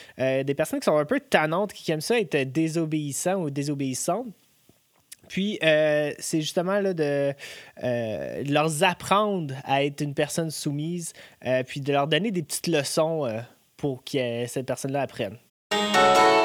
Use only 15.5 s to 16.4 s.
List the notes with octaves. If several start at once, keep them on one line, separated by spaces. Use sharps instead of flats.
G#3 D#4
C#3 F#4 A4
E4 F#4 A4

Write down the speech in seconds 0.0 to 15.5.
euh, des personnes qui sont un peu tannantes, qui aiment ça être désobéissants ou désobéissantes. Puis, euh, c'est justement là, de, leur apprendre à être une personne soumise, puis de leur donner des petites leçons pour que cette personne-là apprenne.